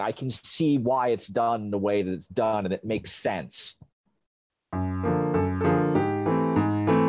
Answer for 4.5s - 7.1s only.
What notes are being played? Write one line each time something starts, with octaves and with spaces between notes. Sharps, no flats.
F#2
D3 F3 A#3
F#2 A4
A4
D3 F3 A#3 G#4
G#2 G4
E3 A3 C4
G#2
E3 A3 C4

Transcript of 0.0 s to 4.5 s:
I can see why it's done the way that it's done, and it makes sense.